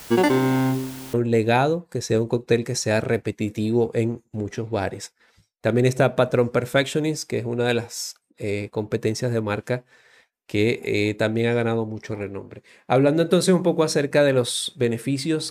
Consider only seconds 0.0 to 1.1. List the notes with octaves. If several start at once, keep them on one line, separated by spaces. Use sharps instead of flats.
A#2
F#3
D4
C3